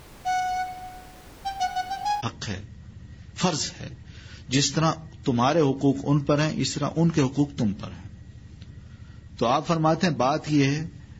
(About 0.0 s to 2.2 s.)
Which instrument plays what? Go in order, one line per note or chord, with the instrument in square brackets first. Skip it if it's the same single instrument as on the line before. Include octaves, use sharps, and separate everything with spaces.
[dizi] F#5
G5
F#5
F#5
G5
G#5